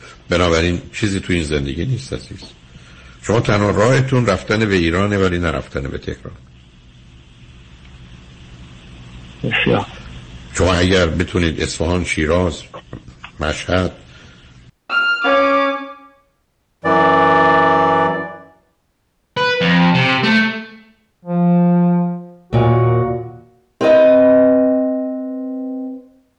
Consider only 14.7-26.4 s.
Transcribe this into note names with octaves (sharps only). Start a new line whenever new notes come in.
F6
C#4 D6
F#2 E3 D5
B4
F2
C3
A3
F3
D#2 A#2 F#4
C4 B4 D#5